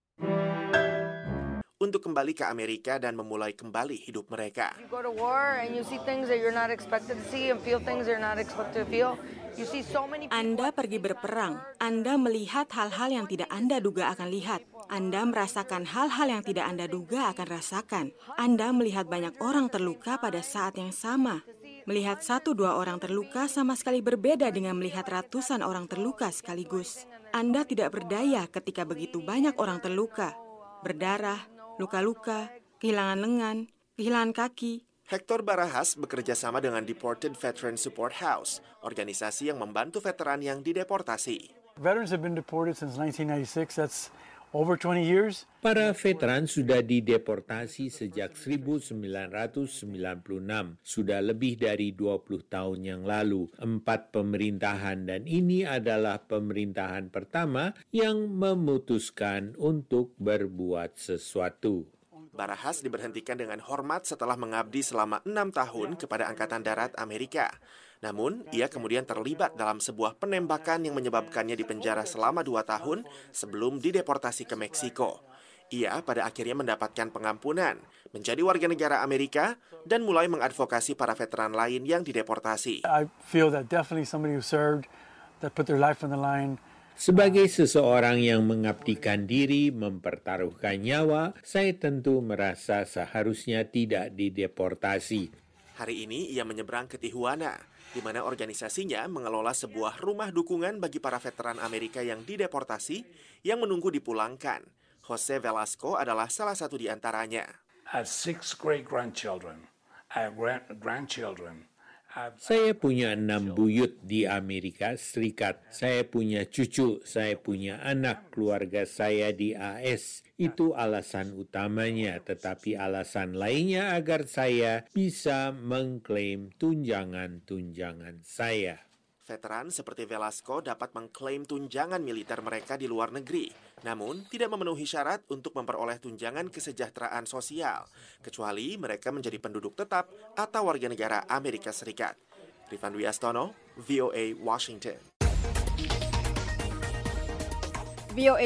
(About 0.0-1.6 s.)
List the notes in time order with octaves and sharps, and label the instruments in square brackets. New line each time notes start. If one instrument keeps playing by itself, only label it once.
[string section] E3 G3
[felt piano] E5 G6 G#6
[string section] C#2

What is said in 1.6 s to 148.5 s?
untuk kembali ke Amerika dan memulai kembali hidup mereka. Anda pergi berperang, Anda melihat hal-hal yang tidak Anda duga akan lihat. Anda merasakan hal-hal yang tidak Anda duga akan rasakan. Anda melihat banyak orang terluka pada saat yang sama. Melihat satu dua orang terluka sama sekali berbeda dengan melihat ratusan orang terluka sekaligus. Anda tidak berdaya ketika begitu banyak orang terluka, berdarah, luka-luka, kehilangan lengan, kehilangan kaki, Hector Barahas bekerja sama dengan Deported Veteran Support House, organisasi yang membantu veteran yang dideportasi. Veterans have been deported since 1996. That's over 20 years. Para veteran sudah dideportasi sejak 1996, sudah lebih dari 20 tahun yang lalu. Empat pemerintahan dan ini adalah pemerintahan pertama yang memutuskan untuk berbuat sesuatu. Barahas diberhentikan dengan hormat setelah mengabdi selama enam tahun kepada Angkatan Darat Amerika. Namun, ia kemudian terlibat dalam sebuah penembakan yang menyebabkannya dipenjara selama dua tahun sebelum dideportasi ke Meksiko. Ia pada akhirnya mendapatkan pengampunan, menjadi warga negara Amerika, dan mulai mengadvokasi para veteran lain yang dideportasi. I feel that definitely somebody who served, that put their life on the line, sebagai seseorang yang mengabdikan diri, mempertaruhkan nyawa, saya tentu merasa seharusnya tidak dideportasi. Hari ini ia menyeberang ke Tijuana, di mana organisasinya mengelola sebuah rumah dukungan bagi para veteran Amerika yang dideportasi yang menunggu dipulangkan. Jose Velasco adalah salah satu di antaranya. I have six great grandchildren. I have grand grandchildren. Saya punya enam buyut di Amerika Serikat. Saya punya cucu, saya punya anak, keluarga saya di AS. Itu alasan utamanya, tetapi alasan lainnya agar saya bisa mengklaim tunjangan-tunjangan saya. Veteran seperti Velasco dapat mengklaim tunjangan militer mereka di luar negeri, namun tidak memenuhi syarat untuk memperoleh tunjangan kesejahteraan sosial, kecuali mereka menjadi penduduk tetap atau warga negara Amerika Serikat. Rifan Wiastono, VOA Washington. VOA